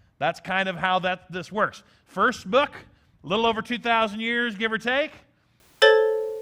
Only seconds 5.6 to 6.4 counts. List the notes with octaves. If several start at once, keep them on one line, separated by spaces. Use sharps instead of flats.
A4 C5 C#5 A5 A6 G7